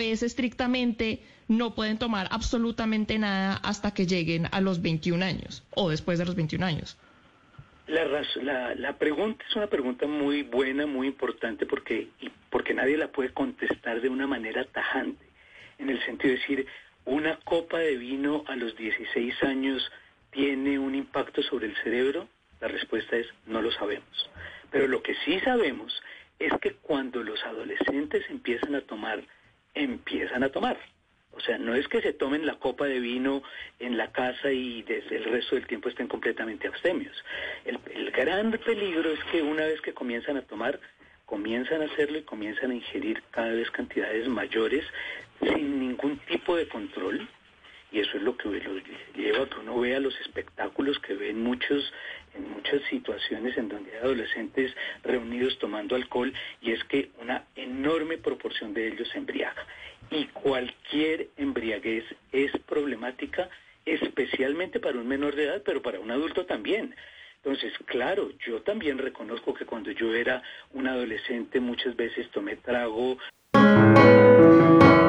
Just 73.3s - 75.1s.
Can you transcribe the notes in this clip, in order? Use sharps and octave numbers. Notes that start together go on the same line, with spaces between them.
G#3 C#4
A2
B3 C#4
B3
E3
E3
F#2 C#4